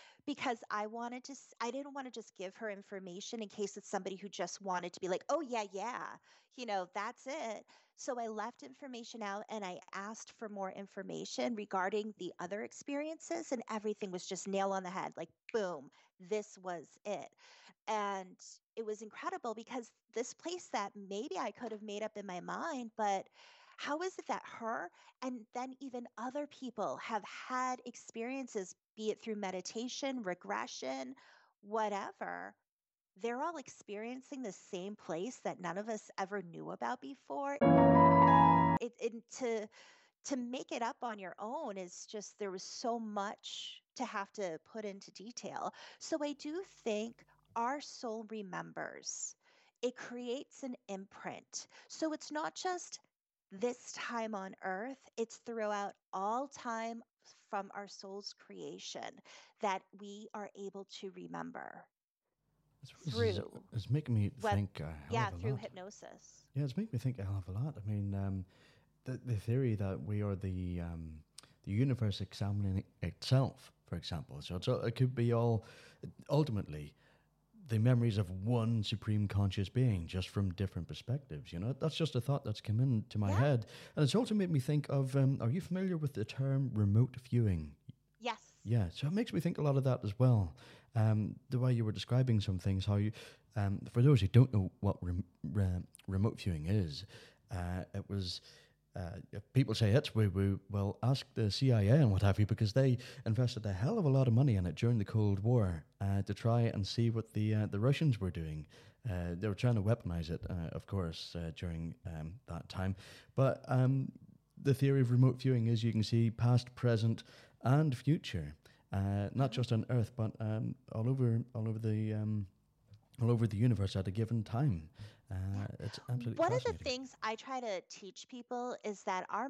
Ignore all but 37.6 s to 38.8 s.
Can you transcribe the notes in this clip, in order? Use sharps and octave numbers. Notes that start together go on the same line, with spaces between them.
F#2 E3 A#3 C#5
A#5
B5
A#5
B5
A#5
G#5